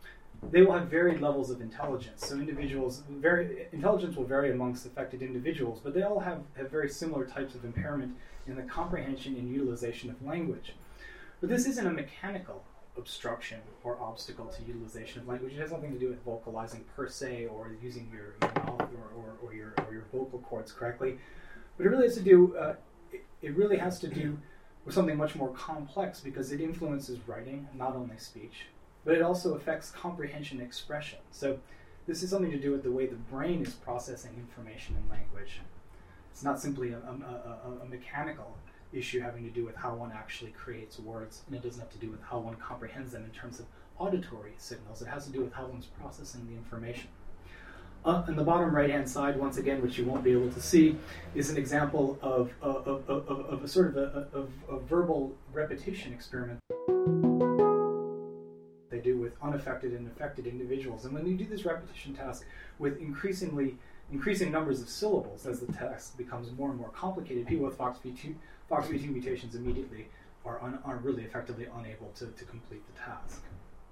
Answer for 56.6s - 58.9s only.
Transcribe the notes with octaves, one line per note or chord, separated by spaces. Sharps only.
B4
F#4
E3
B3
B4
G#4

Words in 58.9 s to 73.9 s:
they do with unaffected and affected individuals. And when you do this repetition task with increasingly increasing numbers of syllables as the task becomes more and more complicated, people with FOXP2, FOXP2 mutations immediately are, un, are really effectively unable to, to complete the task.